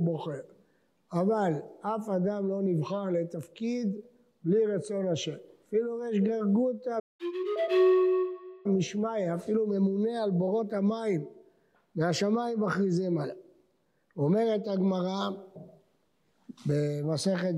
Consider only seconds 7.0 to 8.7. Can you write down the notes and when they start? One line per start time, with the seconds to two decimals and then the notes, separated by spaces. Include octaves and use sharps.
7.21 F4
7.33 F#4
7.45 G#4
7.57 E5
7.69 F#4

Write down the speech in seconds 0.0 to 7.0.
בוחר. אבל אף אדם לא נבחר לתפקיד בלי רצון השם. אפילו ריש גרגותא